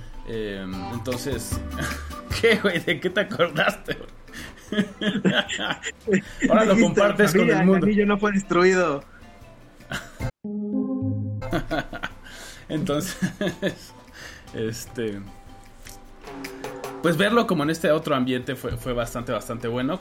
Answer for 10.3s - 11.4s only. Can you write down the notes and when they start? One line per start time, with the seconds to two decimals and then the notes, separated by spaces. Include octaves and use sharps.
10.44 G#3
10.73 C4
11.01 G#2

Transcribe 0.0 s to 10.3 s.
Eh, entonces, ¿qué, güey? ¿De qué te acordaste? güey? Ahora lo compartes con "Mira, el mundo. anillo no fue destruido.